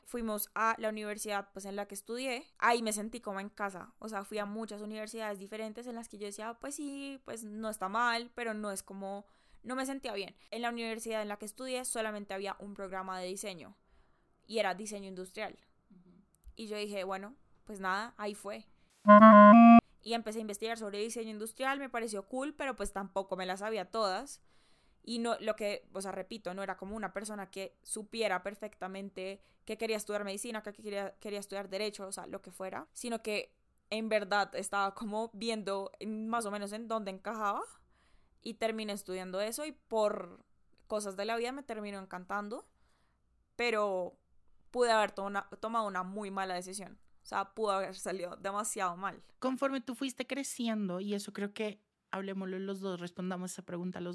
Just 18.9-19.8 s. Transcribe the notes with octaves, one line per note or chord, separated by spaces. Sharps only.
G#3
A3
G#3
A#3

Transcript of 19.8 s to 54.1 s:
Y empecé a investigar sobre diseño industrial, me pareció cool, pero pues tampoco me las sabía todas. Y no, lo que, o sea, repito, no era como una persona que supiera perfectamente que quería estudiar medicina, que quería, quería estudiar derecho, o sea, lo que fuera, sino que en verdad estaba como viendo en- más o menos en dónde encajaba y terminé estudiando eso y por cosas de la vida me terminó encantando pero pude haber tomado una muy mala decisión. O sea, pudo haber salido demasiado mal. Conforme tú fuiste creciendo, y eso creo que hablemoslo los dos, respondamos esa pregunta los